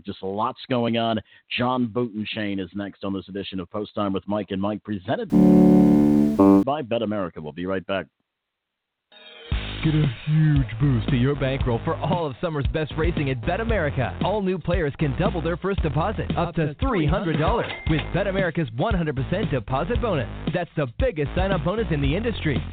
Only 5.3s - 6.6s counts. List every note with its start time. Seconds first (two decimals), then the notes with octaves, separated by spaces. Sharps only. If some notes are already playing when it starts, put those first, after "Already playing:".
5.32 D2 F#3
6.14 A3
6.39 G2 G3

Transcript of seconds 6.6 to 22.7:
by Bet America. We'll be right back. Get a huge boost to your bankroll for all of summer's best racing at Bet America. All new players can double their first deposit up to $300 with Bet America's 100% deposit bonus. That's the biggest sign up bonus in the industry.